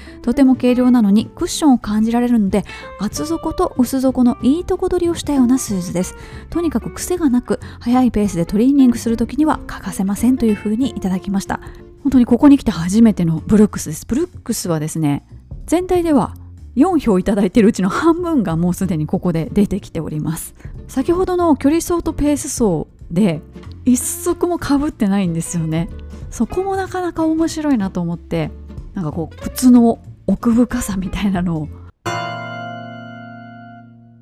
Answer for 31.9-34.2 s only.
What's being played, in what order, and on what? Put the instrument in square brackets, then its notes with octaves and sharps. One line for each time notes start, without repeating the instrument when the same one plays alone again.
[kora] A#2 E3 C4 [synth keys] F5 F#6